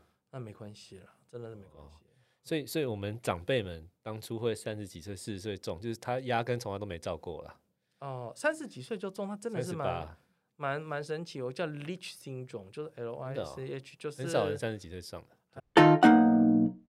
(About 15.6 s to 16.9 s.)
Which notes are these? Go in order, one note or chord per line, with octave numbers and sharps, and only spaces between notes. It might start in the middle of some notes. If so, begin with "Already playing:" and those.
D#3 D#4 F4 A4
B1 A#3 D#4 F#5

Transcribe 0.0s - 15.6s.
那没关系了，真的是没关系。所以，所以我们长辈们当初会三十几岁、四十岁中，就是他压根从来都没照过了。哦，三十几岁就中，他真的是蛮蛮蛮神奇。我叫 Leach syndrome，就是 L I C H，就是很少人三十几岁上的。